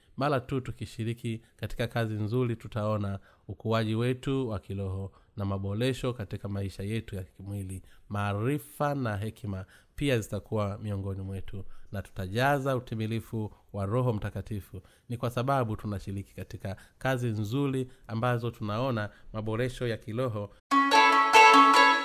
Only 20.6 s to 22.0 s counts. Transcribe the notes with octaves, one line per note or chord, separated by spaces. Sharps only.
C#4
E4 A4 C#5
C#4
E4 A4 C#5
C#4
E4 A4 C#5